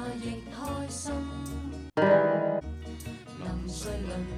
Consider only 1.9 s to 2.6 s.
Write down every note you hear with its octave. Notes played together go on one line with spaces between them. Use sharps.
D#3 E3 G3 G#3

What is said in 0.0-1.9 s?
亦开心。